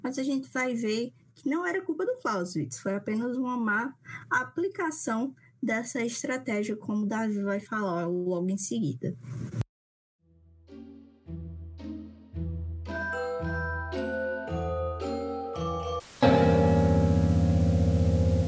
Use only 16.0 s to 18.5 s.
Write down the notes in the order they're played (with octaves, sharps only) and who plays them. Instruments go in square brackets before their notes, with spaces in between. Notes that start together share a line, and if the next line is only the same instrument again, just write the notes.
[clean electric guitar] E2 G2 C3 A#3 C4 C#4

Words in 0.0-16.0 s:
Mas a gente vai ver que não era culpa do Clausewitz, foi apenas uma má aplicação dessa estratégia, como o Davi vai falar logo em seguida.